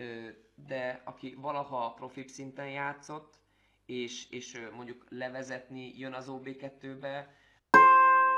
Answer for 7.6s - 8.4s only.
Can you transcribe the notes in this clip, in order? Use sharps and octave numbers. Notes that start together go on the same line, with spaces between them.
C5